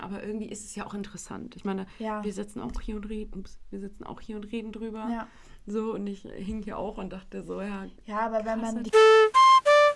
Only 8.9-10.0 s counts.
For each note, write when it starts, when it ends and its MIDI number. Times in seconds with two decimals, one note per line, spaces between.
8.93 9.24 69
9.35 9.58 84
9.66 9.88 74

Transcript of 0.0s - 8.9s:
aber irgendwie ist es ja auch interessant. Ich meine, Ja. wir sitzen auch hier und reden, ups, wir sitzen auch hier und reden drüber. ja. So, und ich hing hier auch und dachte so, ja, ja, aber wenn man, die